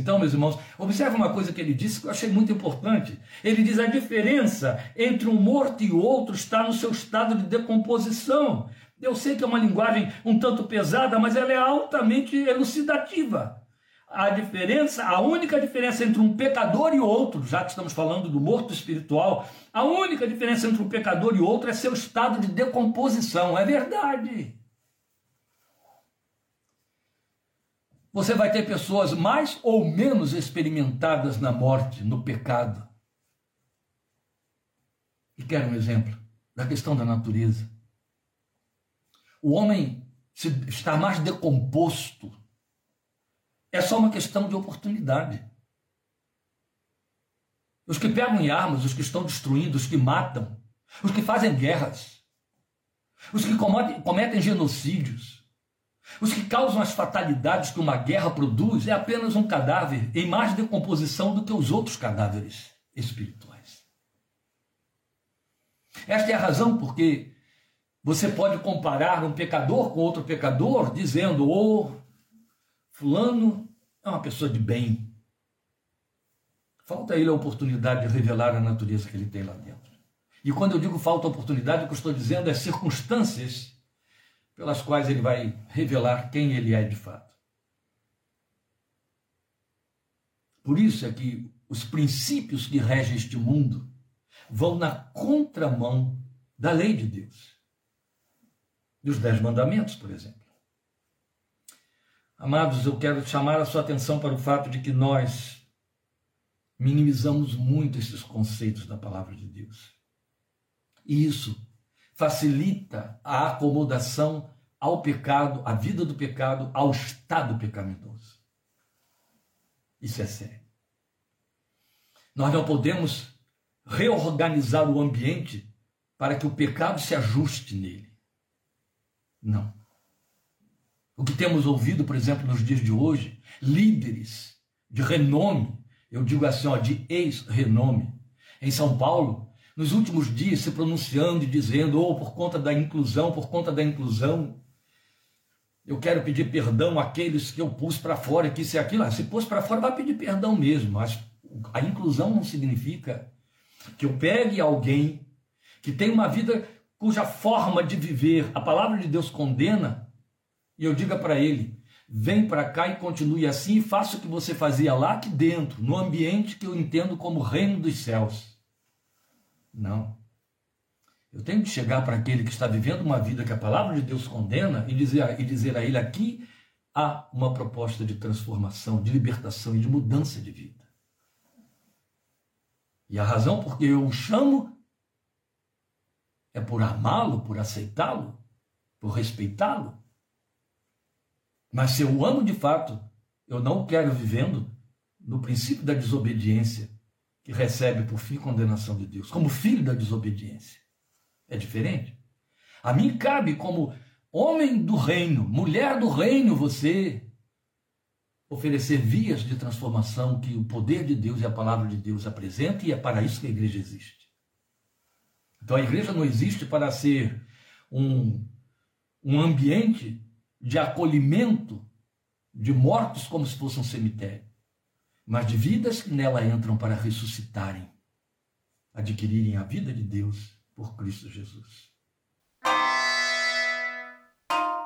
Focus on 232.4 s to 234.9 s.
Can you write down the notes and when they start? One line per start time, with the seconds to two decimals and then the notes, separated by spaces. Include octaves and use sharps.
232.65 B3 D#4 G4 C5 E5
234.50 D#4 F4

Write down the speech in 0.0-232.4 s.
Então, meus irmãos, observe uma coisa que ele disse que eu achei muito importante. Ele diz a diferença entre um morto e outro está no seu estado de decomposição. Eu sei que é uma linguagem um tanto pesada, mas ela é altamente elucidativa. A diferença, a única diferença entre um pecador e outro, já que estamos falando do morto espiritual, a única diferença entre um pecador e outro é seu estado de decomposição. É verdade. Você vai ter pessoas mais ou menos experimentadas na morte, no pecado. E quero um exemplo da questão da natureza. O homem está mais decomposto. É só uma questão de oportunidade. Os que pegam em armas, os que estão destruindo, os que matam, os que fazem guerras, os que cometem genocídios, os que causam as fatalidades que uma guerra produz é apenas um cadáver em mais decomposição do que os outros cadáveres espirituais. Esta é a razão porque você pode comparar um pecador com outro pecador, dizendo: "O oh, fulano é uma pessoa de bem". Falta a ele a oportunidade de revelar a natureza que ele tem lá dentro. E quando eu digo falta oportunidade, o que eu estou dizendo é circunstâncias pelas quais ele vai revelar quem ele é de fato. Por isso é que os princípios que regem este mundo vão na contramão da lei de Deus. Dos Dez Mandamentos, por exemplo. Amados, eu quero chamar a sua atenção para o fato de que nós minimizamos muito esses conceitos da palavra de Deus. E isso facilita a acomodação ao pecado, à vida do pecado, ao estado pecaminoso. Isso é sério. Nós não podemos reorganizar o ambiente para que o pecado se ajuste nele. Não. O que temos ouvido, por exemplo, nos dias de hoje, líderes de renome, eu digo assim, ó, de ex-renome, em São Paulo, nos últimos dias se pronunciando e dizendo, ou oh, por conta da inclusão, por conta da inclusão, eu quero pedir perdão àqueles que eu pus para fora, que isso e aquilo. Ah, se pôs para fora, vai pedir perdão mesmo. Mas a inclusão não significa que eu pegue alguém que tem uma vida cuja forma de viver a palavra de Deus condena e eu diga para ele: vem para cá e continue assim e faça o que você fazia lá aqui dentro, no ambiente que eu entendo como reino dos céus. Não. Eu tenho que chegar para aquele que está vivendo uma vida que a palavra de Deus condena e dizer, e dizer a ele aqui há uma proposta de transformação, de libertação e de mudança de vida. E a razão por que eu o chamo é por amá-lo, por aceitá-lo, por respeitá-lo. Mas se eu amo de fato, eu não quero vivendo no princípio da desobediência, que recebe por fim condenação de Deus, como filho da desobediência. É diferente. A mim cabe como homem do reino, mulher do reino, você oferecer vias de transformação que o poder de Deus e a palavra de Deus apresenta e é para isso que a igreja existe. Então a igreja não existe para ser um, um ambiente de acolhimento de mortos como se fosse um cemitério, mas de vidas que nela entram para ressuscitarem, adquirirem a vida de Deus por Cristo Jesus.